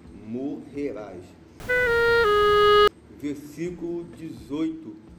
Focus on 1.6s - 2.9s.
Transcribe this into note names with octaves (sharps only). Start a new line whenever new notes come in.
B4
A#4
G#4